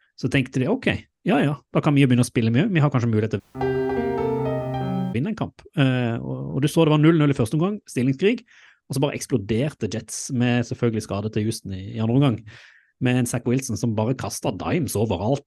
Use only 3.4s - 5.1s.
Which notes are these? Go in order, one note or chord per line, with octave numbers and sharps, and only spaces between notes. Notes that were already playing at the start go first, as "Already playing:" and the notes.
C3
G4
C3
G4
A#3
C3 A4
C3
D#5
C3
G5
F#3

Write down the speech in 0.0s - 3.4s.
så tenkte de ok, ja ja, da kan vi jo begynne å spille mye, vi har kanskje mulighet til